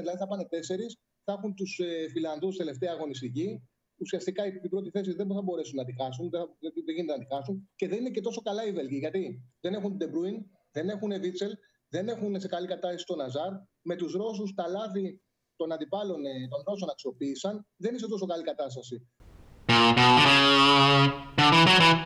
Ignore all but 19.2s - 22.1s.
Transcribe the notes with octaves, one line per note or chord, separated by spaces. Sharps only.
A#2
B2
D3
C#3
D3
E3
F#3
E3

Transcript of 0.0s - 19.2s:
Δηλαδή θα πάνε τέσσερις, θα έχουν τους ε, Φιλανδούς τελευταία αγωνιστική. Ουσιαστικά την πρώτη θέση δεν θα μπορέσουν να τη χάσουν, δεν, δεν, δεν γίνεται να τη χάσουν. Και δεν είναι και τόσο καλά οι Βέλγοι. Γιατί δεν έχουν την De Bruyne, δεν έχουν Βίτσελ, δεν έχουν σε καλή κατάσταση τον Ναζάρ. Με τους Ρώσους τα λάθη των αντιπάλων ε, των Ρώσων αξιοποίησαν, δεν είναι σε τόσο καλή κατάσταση.